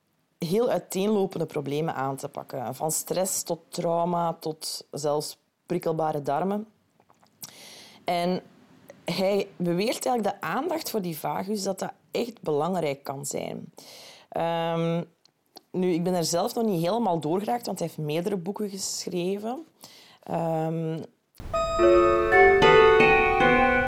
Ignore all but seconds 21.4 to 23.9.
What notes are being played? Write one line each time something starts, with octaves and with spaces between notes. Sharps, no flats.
E5 D#6
A3 F4 C#5
G4 F#5 A6
F#4 A4 B4 F5 D#6
D#5 G5 C#7 E7
B3 C5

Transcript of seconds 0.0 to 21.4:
heel uiteenlopende problemen aan te pakken. Van stress tot trauma tot zelfs prikkelbare darmen. En hij beweert eigenlijk de aandacht voor die vagus dat dat echt belangrijk kan zijn. Um, nu, ik ben er zelf nog niet helemaal doorgeraakt, want hij heeft meerdere boeken geschreven. Um,